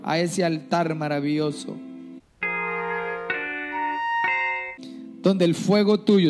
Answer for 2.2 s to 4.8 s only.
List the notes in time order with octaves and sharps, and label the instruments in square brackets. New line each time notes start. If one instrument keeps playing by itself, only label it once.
[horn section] F3 A#4 [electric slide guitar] G#4
[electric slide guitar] D4 F#4
[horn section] A#5
[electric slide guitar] F#4 C5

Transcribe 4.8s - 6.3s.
donde el fuego tuyo